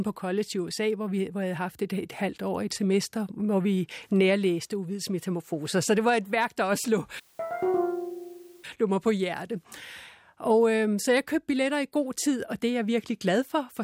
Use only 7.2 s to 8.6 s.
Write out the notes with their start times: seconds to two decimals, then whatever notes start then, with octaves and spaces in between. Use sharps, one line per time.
7.39 E5
7.51 F5
7.62 F#4
7.74 F4